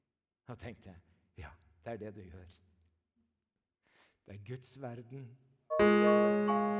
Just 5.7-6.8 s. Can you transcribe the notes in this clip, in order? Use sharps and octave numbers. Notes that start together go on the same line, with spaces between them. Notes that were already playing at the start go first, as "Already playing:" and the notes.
Already playing: A#4 D#5 C#6
G#3 F4
A#4 D#5 C#6
C#5
F5 G#5 C#6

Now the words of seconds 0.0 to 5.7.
Da tenkte jeg ja, det er det du gjør. Det er Guds verden,